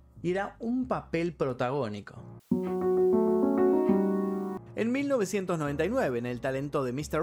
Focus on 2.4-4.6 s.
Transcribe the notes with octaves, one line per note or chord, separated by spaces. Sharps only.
F#3
F#4
F#4
F#4
A3
F#4
C#4
F#4
D#4
G3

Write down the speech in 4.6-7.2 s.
En 1999, en el talento de Mr.